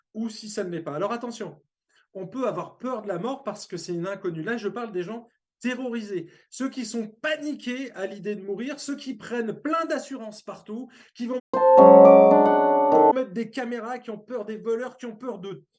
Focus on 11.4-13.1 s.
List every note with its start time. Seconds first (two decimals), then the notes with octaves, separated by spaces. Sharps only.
11.53 C5 A5
11.77 F#3 G#3 C#4
12.05 D6
12.31 D4
12.45 F#5
12.92 D#3 A4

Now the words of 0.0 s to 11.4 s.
ou si ça ne l'est pas. Alors attention, on peut avoir peur de la mort parce que c'est une inconnue. Là, je parle des gens terrorisés, ceux qui sont paniqués à l'idée de mourir, ceux qui prennent plein d'assurances partout, qui vont